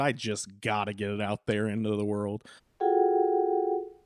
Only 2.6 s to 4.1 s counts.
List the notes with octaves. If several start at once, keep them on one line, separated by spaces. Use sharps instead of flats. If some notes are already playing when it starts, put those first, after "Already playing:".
F4 F#4 G#4 A4 F#5 G5